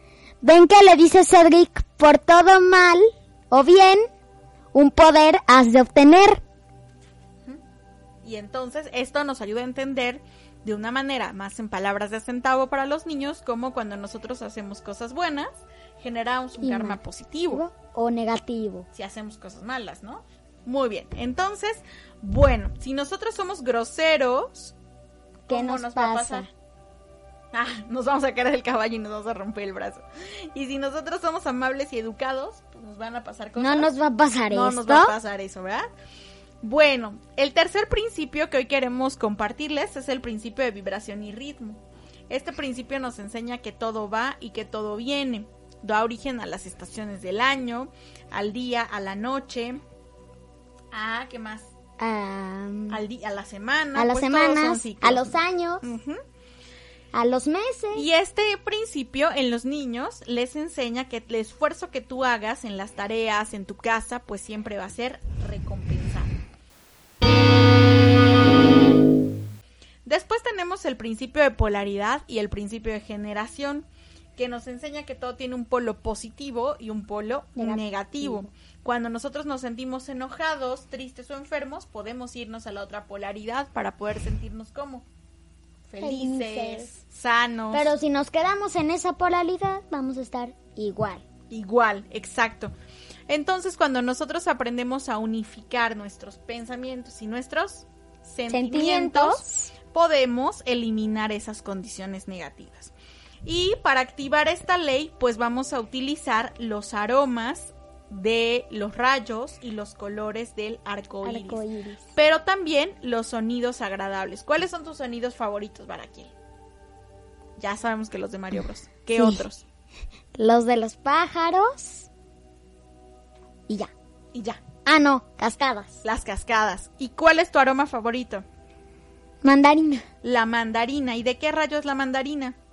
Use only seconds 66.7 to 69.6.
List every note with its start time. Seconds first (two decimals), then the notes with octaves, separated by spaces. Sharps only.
67.22 G#2 B3 C#4 A#4
68.42 G#1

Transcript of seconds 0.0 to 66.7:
ven que le dice Cedric, por todo mal o bien, un poder has de obtener. Y entonces esto nos ayuda a entender de una manera más en palabras de centavo para los niños, como cuando nosotros hacemos cosas buenas, generamos un Y karma positivo. O negativo. Si hacemos cosas malas, ¿no? Muy bien. Entonces, bueno, si nosotros somos groseros, ¿Qué ¿cómo nos va a pasa? pasar? Ah, nos vamos a caer del caballo y nos vamos a romper el brazo. Y si nosotros somos amables y educados, pues nos van a pasar cosas. No nos va a pasar no esto. nos va a pasar eso, ¿verdad? Bueno, el tercer principio que hoy queremos compartirles es el principio de vibración y ritmo. Este principio nos enseña que todo va y que todo viene. Da origen a las estaciones del año, al día, a la noche, a qué más, A, al día, a la semana, a las pues semanas, a los años. A los meses. Y este principio en los niños les enseña que el esfuerzo que tú hagas en las tareas, en tu casa, pues siempre va a ser recompensado.